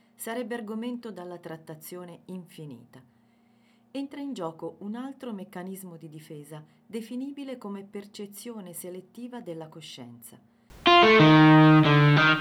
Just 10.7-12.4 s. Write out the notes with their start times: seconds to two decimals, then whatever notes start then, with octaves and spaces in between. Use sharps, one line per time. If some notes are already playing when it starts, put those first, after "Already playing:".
10.87 F4
11.03 A3
11.20 D#3
11.85 D3
12.16 D#3